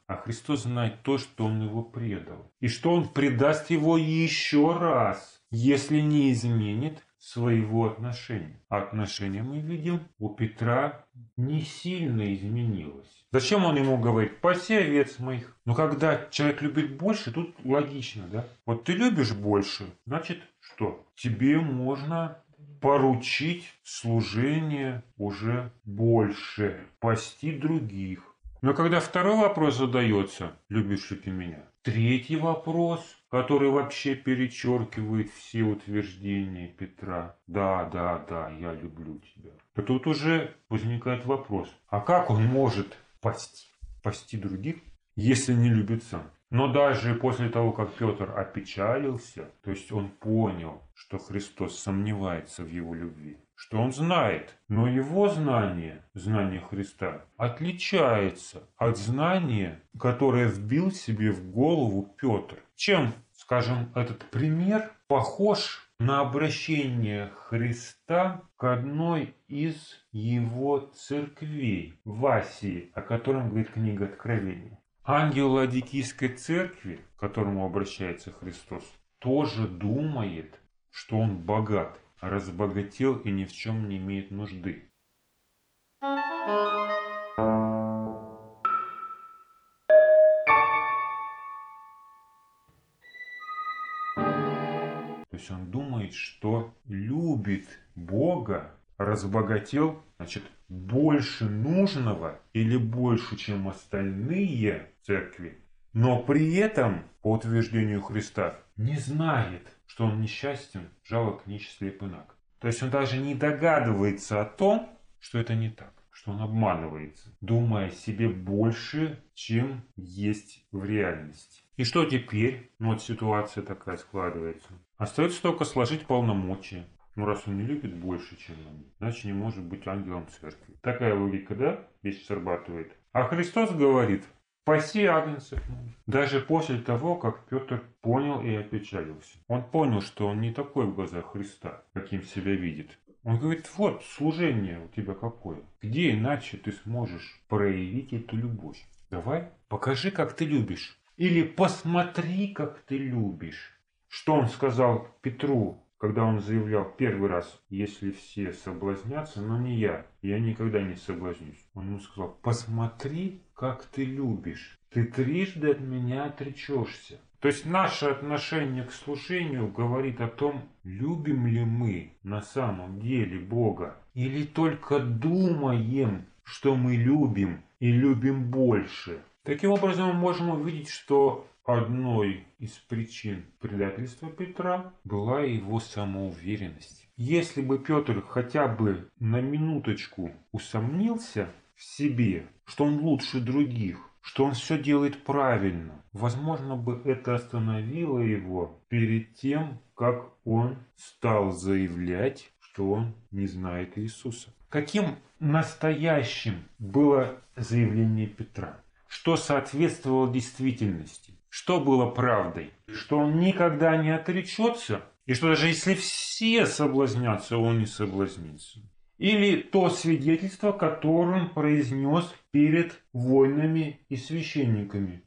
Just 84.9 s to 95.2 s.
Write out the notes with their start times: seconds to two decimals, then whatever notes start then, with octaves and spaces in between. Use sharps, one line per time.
86.02 C#4
86.17 A5
86.30 E4
86.46 G#3
86.65 D#6
86.77 C6
86.89 D#5
87.38 A2
88.65 E6
89.90 D#5
90.47 A5 C#6 D6 A6 C#7 D7
93.04 B6
93.41 D#6
94.17 D3 D#3 A#3 E4 G4 G#4 B4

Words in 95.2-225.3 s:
То есть он думает, что любит Бога, разбогател, значит, больше нужного или больше, чем остальные церкви, но при этом, по утверждению Христа, не знает, что он несчастен, жалок, слеп и наг. То есть он даже не догадывается о том, что это не так что он обманывается, думая себе больше, чем есть в реальности. И что теперь? Ну, вот ситуация такая складывается. Остается только сложить полномочия. Ну, раз он не любит больше, чем они, значит, не может быть ангелом церкви. Такая логика, да, здесь срабатывает. А Христос говорит, Паси агнцев Даже после того, как Петр понял и опечалился. Он понял, что он не такой в глазах Христа, каким себя видит. Он говорит, вот, служение у тебя какое. Где иначе ты сможешь проявить эту любовь? Давай, покажи, как ты любишь. Или посмотри, как ты любишь. Что он сказал Петру, когда он заявлял первый раз, если все соблазнятся, но не я, я никогда не соблазнюсь. Он ему сказал, посмотри, как ты любишь. Ты трижды от меня отречешься. То есть наше отношение к служению говорит о том, любим ли мы на самом деле Бога или только думаем, что мы любим и любим больше. Таким образом мы можем увидеть, что Одной из причин предательства Петра была его самоуверенность. Если бы Петр хотя бы на минуточку усомнился в себе, что он лучше других, что он все делает правильно, возможно бы это остановило его перед тем, как он стал заявлять, что он не знает Иисуса. Каким настоящим было заявление Петра? Что соответствовало действительности? Что было правдой? Что он никогда не отречется, и что даже если все соблазнятся, он не соблазнится. Или то свидетельство, которое он произнес перед воинами и священниками.